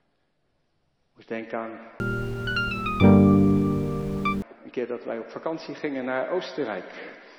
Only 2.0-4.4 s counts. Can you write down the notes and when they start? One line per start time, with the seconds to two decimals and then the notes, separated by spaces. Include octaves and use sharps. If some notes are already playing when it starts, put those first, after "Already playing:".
Already playing: A#2 G3 F6
2.47 F#6
2.56 F6
2.71 E6
2.86 D#6
3.00 G2 D3 G3 A#3 D6
4.25 D6